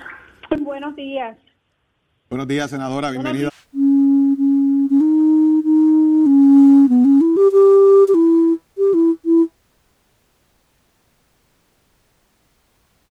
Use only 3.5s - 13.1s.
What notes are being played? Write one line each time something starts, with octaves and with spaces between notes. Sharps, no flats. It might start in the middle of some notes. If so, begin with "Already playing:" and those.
C#4
C#4
C#4
D#4
D#4
C#4
B3
C#4
E4
G4
G4
G4
E4
G4
E4
E4